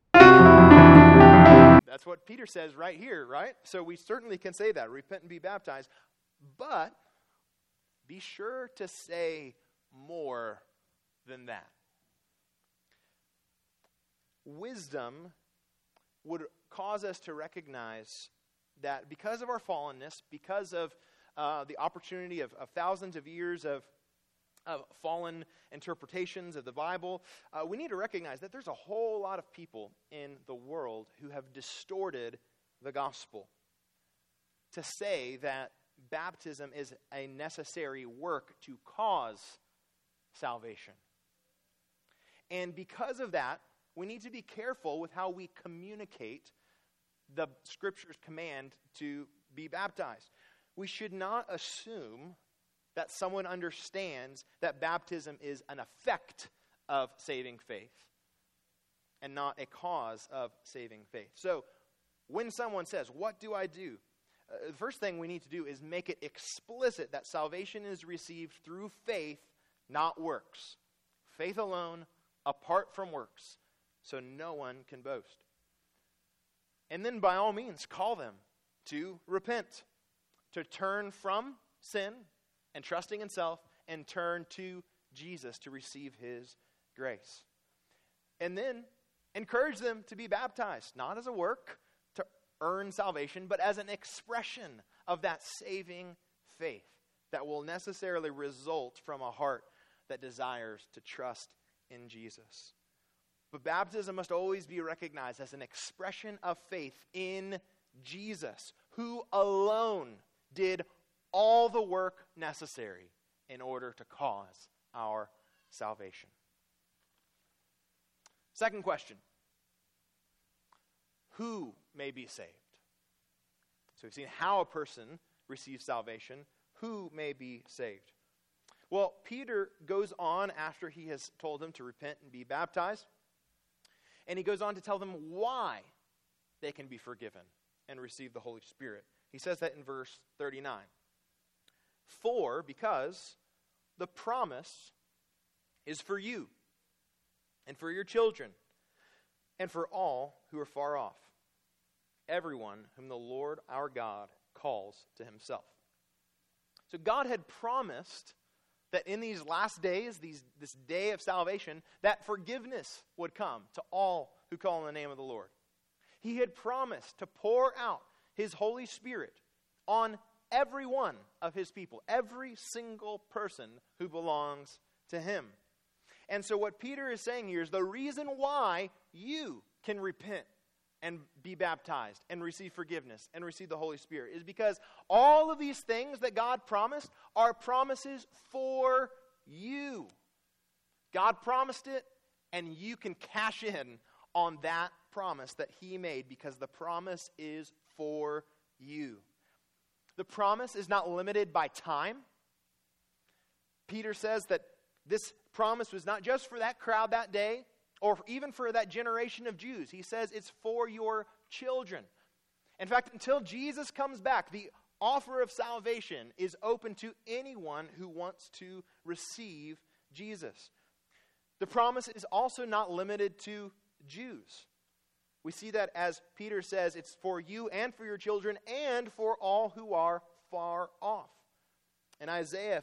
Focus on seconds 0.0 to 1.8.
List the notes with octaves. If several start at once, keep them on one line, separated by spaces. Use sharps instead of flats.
F4
C3 F#4
F2
E4
F2
D4
E3
E3 D4
C3
G4
F2
E4
C3